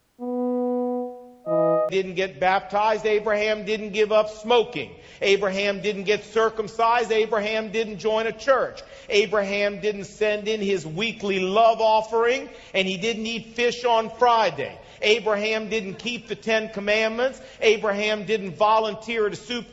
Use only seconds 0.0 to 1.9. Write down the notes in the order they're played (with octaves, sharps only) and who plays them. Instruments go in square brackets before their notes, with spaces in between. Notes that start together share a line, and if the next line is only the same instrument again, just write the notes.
[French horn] B3
[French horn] E3 [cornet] D#5